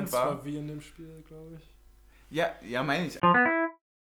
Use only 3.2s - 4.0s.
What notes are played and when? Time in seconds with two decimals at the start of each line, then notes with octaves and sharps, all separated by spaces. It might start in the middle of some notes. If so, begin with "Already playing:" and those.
3.23 F3
3.34 B3
3.46 E4